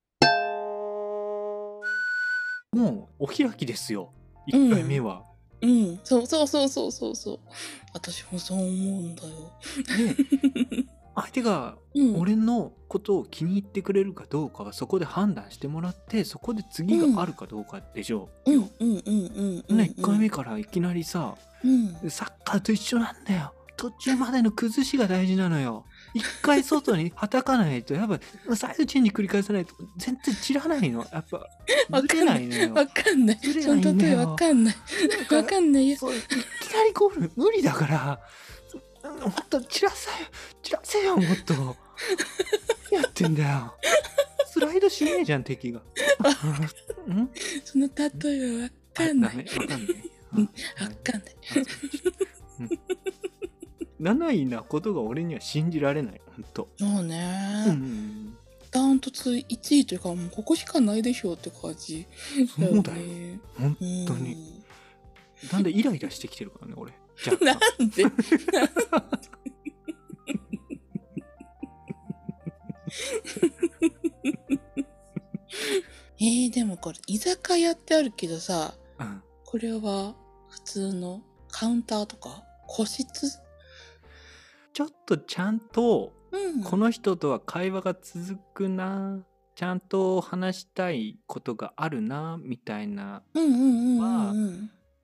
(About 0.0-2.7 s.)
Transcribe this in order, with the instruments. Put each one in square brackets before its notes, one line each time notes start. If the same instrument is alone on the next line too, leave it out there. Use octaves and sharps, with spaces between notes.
[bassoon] G#3 [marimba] F5 G6 [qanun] A5
[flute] F#6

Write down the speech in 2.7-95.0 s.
もうお開きですよ 1回目は、うん。そうそうそうそうそうそう。私もそう思うんだよ。で 相手がうん。俺のことを気に入ってくれるかどうかはそこで判断してもらってそこで次があるかどうかでしょう、うんうんうんうんうん。ね、1回目からいきなりさ、うん。サッカーと一緒なんだよ途中までの崩しが大事なのよ一回外にはたかないとやっぱサイドチェンジ繰り返さないと全然散らないの。やっぱずれないのよ。わかんない。その例えわかんない。わかんないよ。いきなりゴール無理だからもっと散らせよ散らせよもっと。何やってんだよ。スライドしねえじゃん敵が。ん？その例えはわかんない。わかんない。わかんない。7位なことが俺には信じられない本当。もうね、うん。ダントツ1位というか、もうここしかないでしょうって感じ。だよそうだよ。ね。本うん当に。なんでイライラしてきてるからね俺。じゃなんで？えー、でもこれ、居酒屋ってあるけどさ、あ、うん、これは普通のカウンターとか？個室？ちょっとちゃんとうん。この人とは会話が続くなちゃんと話したいことがあるなみたいなうんうんうんうんうん。